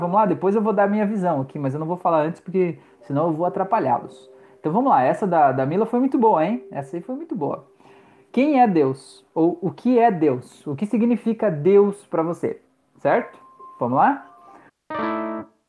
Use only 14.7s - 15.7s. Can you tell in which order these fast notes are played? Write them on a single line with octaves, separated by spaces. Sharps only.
D#4 D5 A3 E4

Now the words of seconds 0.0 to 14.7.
Vamos lá? Depois eu vou dar minha visão aqui, mas eu não vou falar antes porque senão eu vou atrapalhá-los. Então vamos lá, essa da, da Mila foi muito boa, hein? Essa aí foi muito boa. Quem é Deus? Ou o que é Deus? O que significa Deus para você? Certo? Vamos lá?